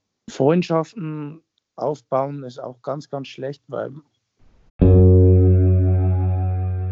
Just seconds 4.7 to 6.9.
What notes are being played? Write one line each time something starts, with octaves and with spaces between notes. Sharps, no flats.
F#2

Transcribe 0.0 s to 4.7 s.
Freundschaften aufbauen ist auch ganz, ganz schlecht, weil,